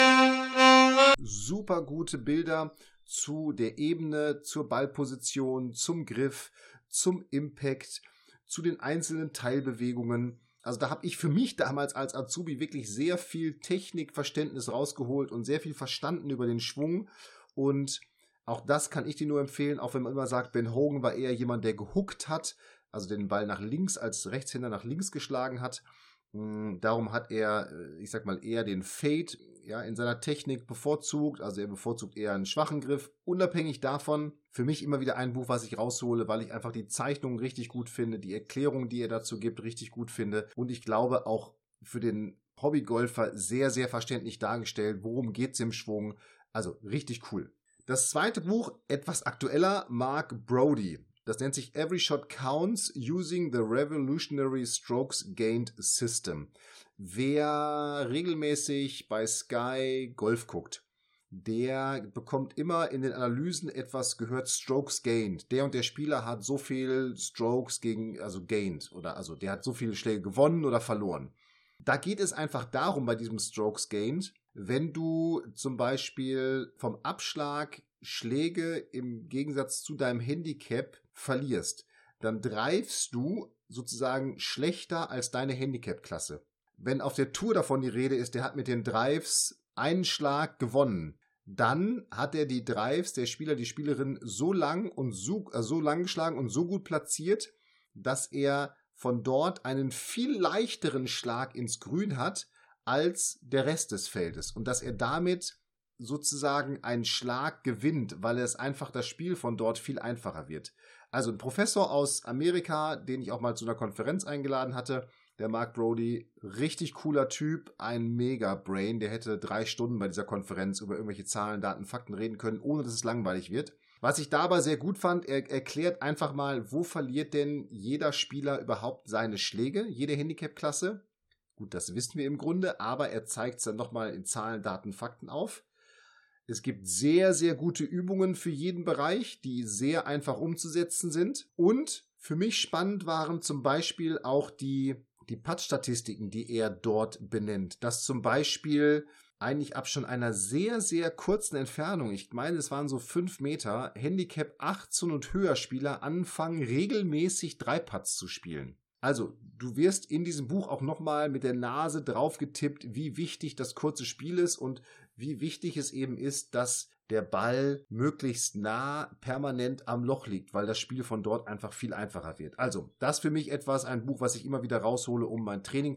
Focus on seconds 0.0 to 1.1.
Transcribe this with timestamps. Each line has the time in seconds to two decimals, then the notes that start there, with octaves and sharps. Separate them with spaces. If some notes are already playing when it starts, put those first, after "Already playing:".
Already playing: C4
0.55 C4
0.96 C#4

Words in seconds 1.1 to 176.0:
Super gute Bilder zu der Ebene, zur Ballposition, zum Griff, zum Impact, zu den einzelnen Teilbewegungen Also da habe ich für mich damals als Azubi wirklich sehr viel Technikverständnis rausgeholt und sehr viel verstanden über den Schwung. Und auch das kann ich dir nur empfehlen, auch wenn man immer sagt, Ben Hogan war eher jemand, der gehuckt hat, also den Ball nach links als Rechtshänder nach links geschlagen hat. Hm, darum hat er, äh, ich sag mal, eher den Fade ja, in seiner Technik bevorzugt. Also er bevorzugt eher einen schwachen Griff. Unabhängig davon, für mich immer wieder ein Buch, was ich raushole, weil ich einfach die Zeichnungen richtig gut finde, die Erklärung, die er dazu gibt, richtig gut finde. Und ich glaube auch für den Hobbygolfer sehr, sehr verständlich dargestellt. Worum geht's im Schwung? Also richtig cool. Das zweite Buch, etwas aktueller, Mark Brody. Das nennt sich Every Shot Counts Using the Revolutionary Strokes Gained System. Wer regelmäßig bei Sky Golf guckt, der bekommt immer in den Analysen etwas gehört Strokes gained. Der und der Spieler hat so viel Strokes gegen, also gained, oder also der hat so viele Schläge gewonnen oder verloren. Da geht es einfach darum bei diesem Strokes gained, wenn du zum Beispiel vom Abschlag Schläge im Gegensatz zu deinem Handicap verlierst, dann dreifst du sozusagen schlechter als deine Handicap-Klasse. Wenn auf der Tour davon die Rede ist, der hat mit den Drives einen Schlag gewonnen, dann hat er die Drives der Spieler, die Spielerin so lang und so, äh, so lang geschlagen und so gut platziert, dass er von dort einen viel leichteren Schlag ins Grün hat als der Rest des Feldes und dass er damit sozusagen einen Schlag gewinnt, weil es einfach das Spiel von dort viel einfacher wird. Also ein Professor aus Amerika, den ich auch mal zu einer Konferenz eingeladen hatte, der Mark Brody, richtig cooler Typ, ein Mega-Brain, der hätte drei Stunden bei dieser Konferenz über irgendwelche Zahlen, Daten, Fakten reden können, ohne dass es langweilig wird. Was ich dabei sehr gut fand, er erklärt einfach mal, wo verliert denn jeder Spieler überhaupt seine Schläge, jede Handicap-Klasse. Gut, das wissen wir im Grunde, aber er zeigt es dann nochmal in Zahlen, Daten, Fakten auf. Es gibt sehr, sehr gute Übungen für jeden Bereich, die sehr einfach umzusetzen sind. Und für mich spannend waren zum Beispiel auch die, die Putt-Statistiken, die er dort benennt. Dass zum Beispiel eigentlich ab schon einer sehr, sehr kurzen Entfernung, ich meine, es waren so fünf Meter, Handicap 18 und höher Spieler anfangen, regelmäßig drei Putts zu spielen. Also, du wirst in diesem Buch auch nochmal mit der Nase drauf getippt, wie wichtig das kurze Spiel ist und wie wichtig es eben ist, dass der Ball möglichst nah permanent am Loch liegt, weil das Spiel von dort einfach viel einfacher wird. Also, das für mich etwas, ein Buch, was ich immer wieder raushole, um mein Training